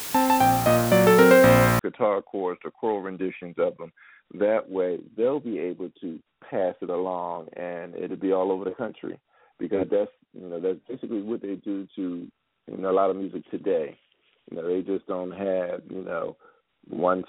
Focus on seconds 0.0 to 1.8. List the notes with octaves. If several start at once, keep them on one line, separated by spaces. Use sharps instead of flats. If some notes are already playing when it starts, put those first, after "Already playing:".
C4 A5
A5
A#1 G5
A#2 D#5
F#3 D5
A4
C4 A#4
C5
A#1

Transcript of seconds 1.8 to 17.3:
guitar chords, or choral renditions of them. That way, they'll be able to pass it along, and it'll be all over the country because mm-hmm. that's you know that's basically what they do to you know a lot of music today. You know, they just don't have you know one